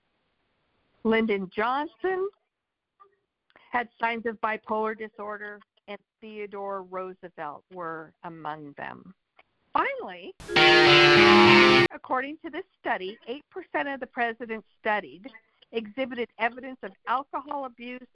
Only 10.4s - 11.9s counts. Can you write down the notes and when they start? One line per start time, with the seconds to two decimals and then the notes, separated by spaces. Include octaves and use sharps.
10.48 F4 G#4
10.57 D#3
10.72 F4 G#4
10.87 D3 G4
10.94 F4 G#4
11.17 G#2 F4 G#4
11.47 C3
11.63 F4 G#4